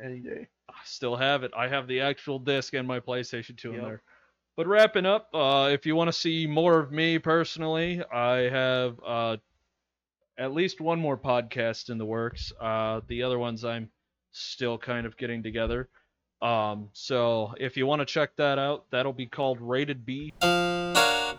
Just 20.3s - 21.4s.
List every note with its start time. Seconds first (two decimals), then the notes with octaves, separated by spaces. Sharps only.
20.42 F3 F5
20.95 D4 F#4 A#4 C#5 F5